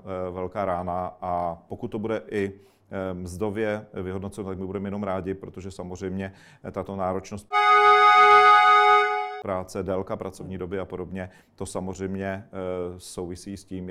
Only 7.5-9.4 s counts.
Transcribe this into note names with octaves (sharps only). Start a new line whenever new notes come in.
G#4 F#5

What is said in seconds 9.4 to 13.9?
práce, délka pracovní doby a podobně, to samozřejmě souvisí s tím,